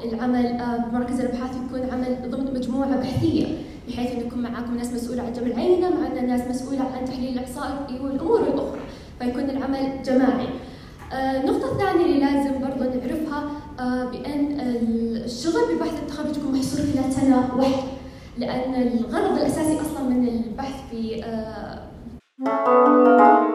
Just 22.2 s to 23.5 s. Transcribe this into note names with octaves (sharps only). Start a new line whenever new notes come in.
C4
A3 C#4
B3
B3 D4
A#3
G#3 D4
A3 D#4